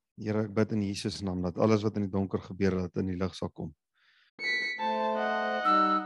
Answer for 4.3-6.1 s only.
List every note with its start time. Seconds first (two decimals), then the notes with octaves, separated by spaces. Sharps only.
4.40 B6 C#7
4.79 A3 C5 A5
5.16 D#5 F#5
5.65 G3 D#4 E6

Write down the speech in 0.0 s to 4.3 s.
Here, ek bid in Jesus naam dat alles wat in die donker gebeur dat in die lig sal kom.